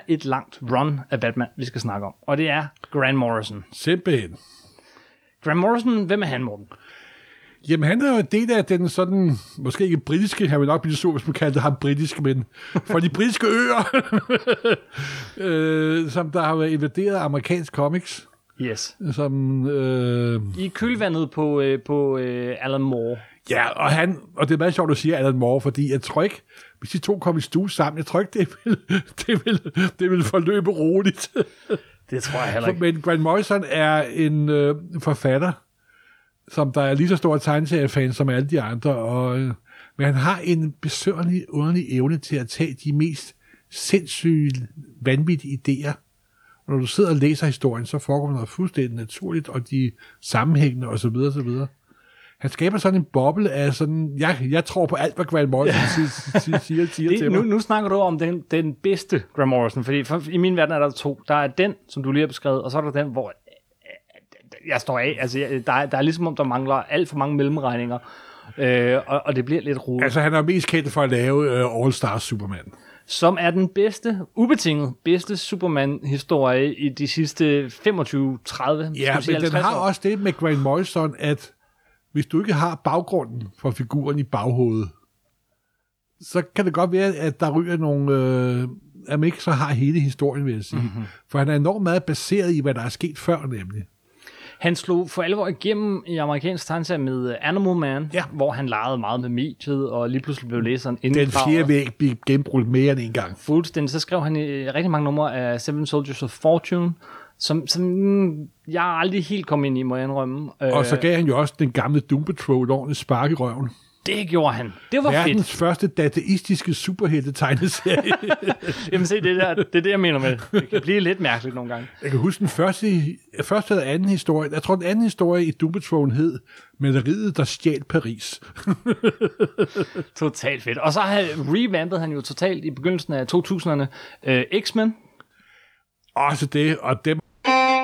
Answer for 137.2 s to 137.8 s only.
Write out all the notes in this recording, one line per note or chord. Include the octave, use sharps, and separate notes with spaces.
C4